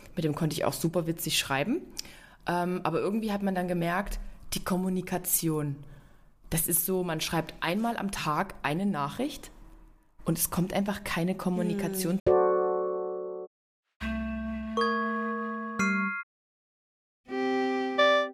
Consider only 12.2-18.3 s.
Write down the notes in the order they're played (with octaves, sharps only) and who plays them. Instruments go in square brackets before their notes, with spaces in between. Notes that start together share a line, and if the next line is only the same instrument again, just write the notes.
[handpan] F#4 A4 C5 D5
[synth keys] C2 G6 E7 [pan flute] A3
[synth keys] A#4 D#6 [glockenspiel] C#6 G#6
[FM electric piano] G3 C#6 [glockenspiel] F6 C7 D#7
[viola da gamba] C4 G4
[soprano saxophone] D5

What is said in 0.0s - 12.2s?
mit dem konnte ich auch super witzig schreiben. Ähm, aber irgendwie hat man dann gemerkt, die Kommunikation. Das ist so, man schreibt einmal am Tag eine Nachricht und es kommt einfach keine Kommunikation hm.